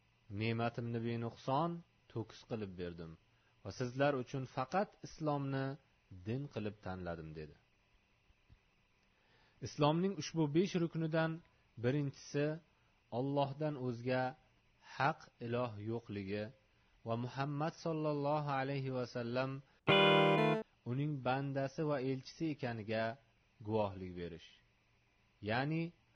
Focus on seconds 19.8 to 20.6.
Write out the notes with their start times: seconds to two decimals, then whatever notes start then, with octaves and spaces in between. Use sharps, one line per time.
19.89 D#3 G3 F4 B4
20.37 A3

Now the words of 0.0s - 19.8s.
Ne'matimni benuqson to'kis qilib berdim va sizlar uchun faqat islomni din qilib tanladim dedi. Islomning ushbu besh ruknidan birinchisi ollohdan o'zga haq iloh yo'qligi va muhammad sollallohu alayhi vasallam